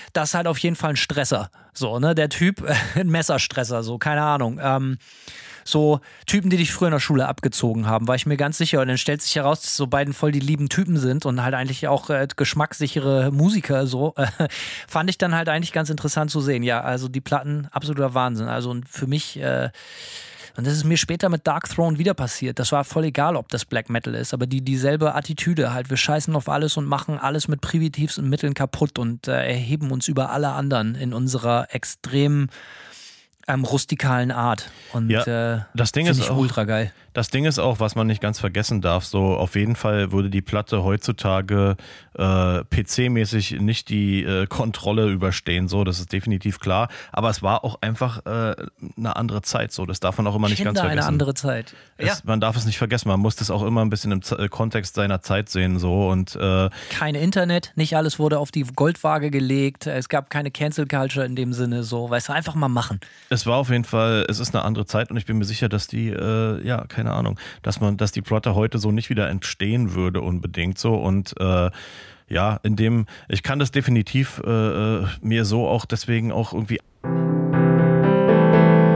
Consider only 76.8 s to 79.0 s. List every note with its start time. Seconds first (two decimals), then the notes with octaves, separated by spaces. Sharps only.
77.04 C3 E3
77.28 D3
77.53 C3 E3
77.78 C3 E3
78.03 G3 C4
78.28 E3 A3
78.53 E3 A3